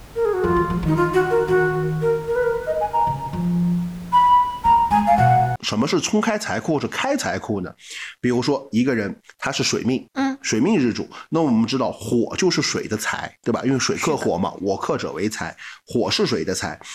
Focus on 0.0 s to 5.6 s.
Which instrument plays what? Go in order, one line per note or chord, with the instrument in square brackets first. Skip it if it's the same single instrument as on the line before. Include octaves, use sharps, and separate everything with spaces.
[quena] A#4
G#4
F#4
[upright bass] F2 [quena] F4
[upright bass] D#3
F3
[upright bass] D#3 [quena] D#4
[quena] F4
F#4
A#4
[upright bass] D#3 [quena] F#4
[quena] A#4
A#4
B4
A#4
D#5
G#5
A#5
[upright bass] C#3
F3
[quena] B5
[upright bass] A#3 [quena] A#5
[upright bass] G#3 [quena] G#5
[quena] F5
[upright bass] B2 [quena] F#5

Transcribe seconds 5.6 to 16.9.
什么是冲开财库或者开财库呢？比如说一个人他是水命，嗯，水命日主，那我们知道火就是水的财，对吧？因为水克火嘛，我克者为财，火是水的财。